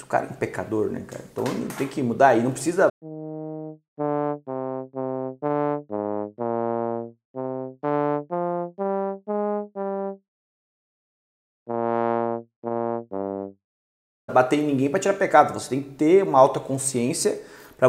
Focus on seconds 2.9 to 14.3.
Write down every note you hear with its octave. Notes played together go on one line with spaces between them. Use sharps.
D#3
D3
C3
C3
D3
G#2
A#2
C3
D3
F3
G3
G#3
G3
A#2
A#2
G2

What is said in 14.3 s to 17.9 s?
bater em ninguém para tirar pecado. Você tem que ter uma alta consciência para